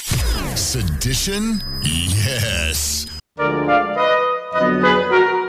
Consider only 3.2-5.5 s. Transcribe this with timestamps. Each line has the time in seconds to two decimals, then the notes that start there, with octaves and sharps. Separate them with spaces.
3.38 D2 D3 F3 G#3 A#4 D5
3.68 D5 F5
3.97 B4 D#5
4.53 F2 D3 F#3 B3 B4 D#5
4.82 G#4 B4
5.11 F#4 A#4